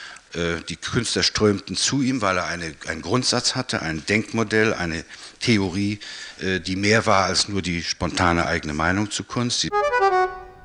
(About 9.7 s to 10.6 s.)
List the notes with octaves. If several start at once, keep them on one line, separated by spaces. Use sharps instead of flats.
G#4
D5
B4
G4
F#4